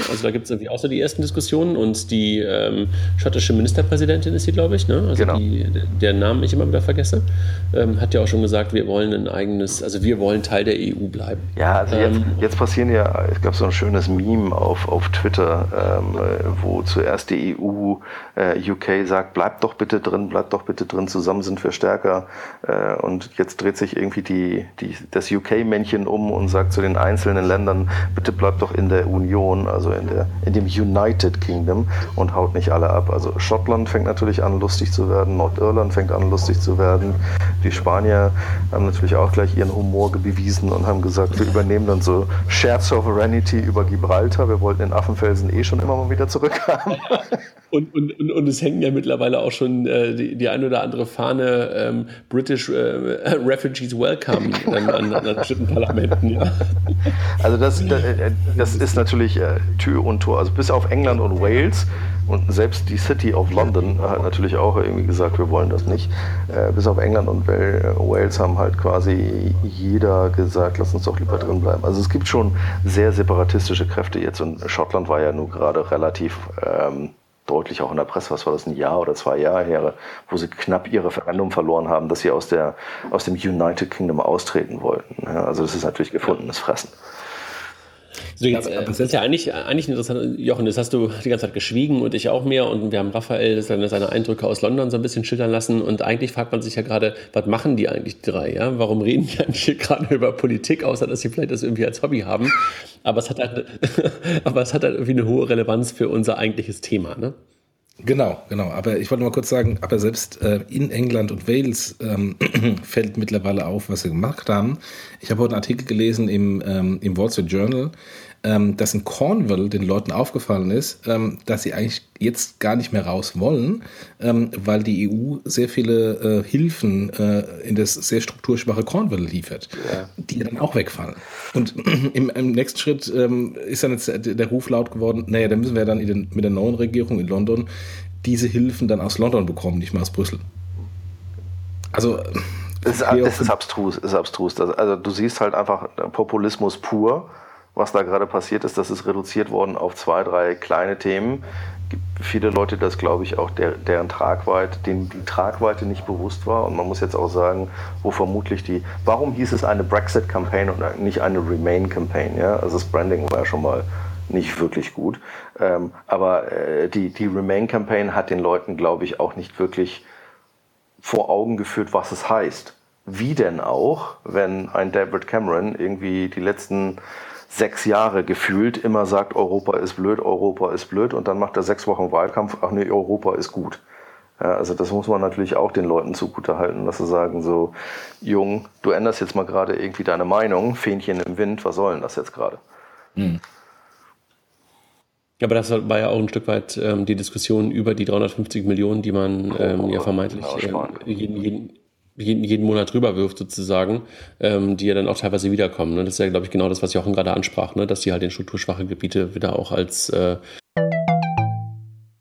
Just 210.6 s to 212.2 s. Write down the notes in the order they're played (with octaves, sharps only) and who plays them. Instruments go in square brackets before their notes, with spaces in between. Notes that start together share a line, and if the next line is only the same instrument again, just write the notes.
[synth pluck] E3 D5
E5
E3 F5
G5
A2 G5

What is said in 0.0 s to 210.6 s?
Also da gibt es irgendwie auch so die ersten Diskussionen und die ähm, schottische Ministerpräsidentin ist sie, glaube ich, ne? also genau. die, deren Namen ich immer wieder vergesse, ähm, hat ja auch schon gesagt, wir wollen ein eigenes, also wir wollen Teil der EU bleiben. Ja, also jetzt, ähm, jetzt passieren ja, es gab so ein schönes Meme auf, auf Twitter, ähm, wo zuerst die EU, äh, UK sagt, bleibt doch bitte drin, bleibt doch bitte drin, zusammen sind wir stärker. Äh, und jetzt dreht sich irgendwie die, die, das UK-Männchen um und sagt zu den einzelnen Ländern, bitte bleibt doch in der Union, also in, der, in dem United Kingdom und haut nicht alle ab. Also Schottland fängt natürlich an, lustig zu werden, Nordirland fängt an, lustig zu werden. Die Spanier haben natürlich auch gleich ihren Humor bewiesen und haben gesagt, wir übernehmen dann so Shared Sovereignty über Gibraltar. Wir wollten in Affenfelsen eh schon immer mal wieder zurückhaben. Und, und, und, und es hängen ja mittlerweile auch schon äh, die, die ein oder andere Fahne ähm, British äh, Refugees Welcome an, an, an bestimmten Parlamenten. Ja. Also das, äh, das ist natürlich äh, Tür und Tor. Also bis auf England und Wales und selbst die City of London hat natürlich auch irgendwie gesagt, wir wollen das nicht. Äh, bis auf England und Wales haben halt quasi jeder gesagt, lass uns doch lieber drin bleiben. Also es gibt schon sehr separatistische Kräfte jetzt und Schottland war ja nur gerade relativ ähm, deutlich auch in der Presse, was war das, ein Jahr oder zwei Jahre her, wo sie knapp ihr Referendum verloren haben, dass sie aus, der, aus dem United Kingdom austreten wollten. Ja, also das ist natürlich gefundenes Fressen. So, jetzt, äh, das ist ja eigentlich, eigentlich interessant, Jochen, das hast du die ganze Zeit geschwiegen und ich auch mehr und wir haben Raphael seine, Eindrücke aus London so ein bisschen schildern lassen und eigentlich fragt man sich ja gerade, was machen die eigentlich die drei, ja? Warum reden die eigentlich hier gerade über Politik, außer dass sie vielleicht das irgendwie als Hobby haben? Aber es hat halt, aber es hat halt irgendwie eine hohe Relevanz für unser eigentliches Thema, ne? Genau, genau. Aber ich wollte mal kurz sagen, aber selbst äh, in England und Wales ähm, fällt mittlerweile auf, was sie gemacht haben. Ich habe heute einen Artikel gelesen im, ähm, im Wall Street Journal, ähm, dass in Cornwall den Leuten aufgefallen ist, ähm, dass sie eigentlich jetzt gar nicht mehr raus wollen, ähm, weil die EU sehr viele äh, Hilfen äh, in das sehr strukturschwache Cornwall liefert, ja. die dann auch wegfallen. Und im, im nächsten Schritt ähm, ist dann jetzt der Ruf laut geworden, naja, dann müssen wir dann den, mit der neuen Regierung in London diese Hilfen dann aus London bekommen, nicht mal aus Brüssel. Also es ist, es ist abstrus, ist abstrus. Also du siehst halt einfach Populismus pur was da gerade passiert ist. Das ist reduziert worden auf zwei, drei kleine Themen. Gibt viele Leute, das glaube ich auch, der, deren Tragweite, denen die Tragweite nicht bewusst war. Und man muss jetzt auch sagen, wo vermutlich die, warum hieß es eine Brexit-Campaign und nicht eine Remain-Campaign? Ja? Also das Branding war ja schon mal nicht wirklich gut. Ähm, aber äh, die, die Remain-Campaign hat den Leuten, glaube ich, auch nicht wirklich vor Augen geführt, was es heißt. Wie denn auch, wenn ein David Cameron irgendwie die letzten sechs Jahre gefühlt immer sagt, Europa ist blöd, Europa ist blöd und dann macht er sechs Wochen Wahlkampf, ach nee, Europa ist gut. Ja, also das muss man natürlich auch den Leuten zugute halten, dass sie sagen so, Jung, du änderst jetzt mal gerade irgendwie deine Meinung, Fähnchen im Wind, was soll denn das jetzt gerade? Hm. Aber das war ja auch ein Stück weit ähm, die Diskussion über die 350 Millionen, die man ähm, ja vermeintlich äh, jeden, jeden, jeden, jeden Monat drüber wirft sozusagen, ähm, die ja dann auch teilweise wiederkommen. Ne? Das ist ja, glaube ich, genau das, was Jochen gerade ansprach, ne? dass die halt in strukturschwache Gebiete wieder auch als, äh,